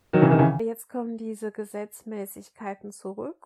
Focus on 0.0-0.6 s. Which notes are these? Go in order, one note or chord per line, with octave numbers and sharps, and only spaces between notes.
D#3 F#3
C#3 E3
C3 D#3
C#3 E3